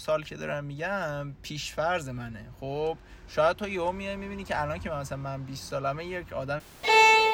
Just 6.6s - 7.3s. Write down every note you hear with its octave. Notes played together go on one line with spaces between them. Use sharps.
A4